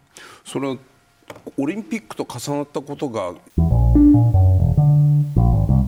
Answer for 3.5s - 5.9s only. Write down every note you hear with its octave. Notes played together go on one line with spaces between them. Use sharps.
E2
A#1
D4
A#2
F#2
E1
D3
A#1
G#1
C2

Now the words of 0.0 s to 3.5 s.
それはオリンピックと重なったことが